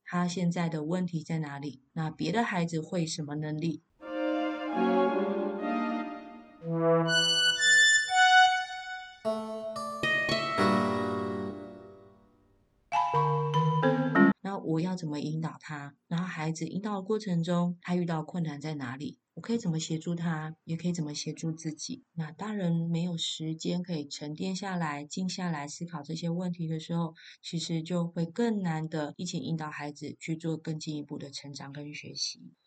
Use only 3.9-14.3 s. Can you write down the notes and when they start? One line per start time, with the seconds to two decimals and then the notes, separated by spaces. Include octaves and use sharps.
4.03 D#4 C5 D5 F5
4.72 F#3 A#3 C#4 C#5 F5 G#5
5.11 G3 G#3 D4 F4
5.59 A#3 D4 D#4 D#5 F5
6.64 E3
7.08 F#6
7.58 A6
8.10 F#5
9.25 A3
9.76 D5
10.03 D#5
10.29 E5 C#6
10.58 G2 A#2 F#4 A#4
12.92 F5 G#5 A5 B5
13.14 D3 B5 C#6
13.54 D#3 B5
13.83 B3 C4 A4 C5
14.15 G3 G#3 C#4 F4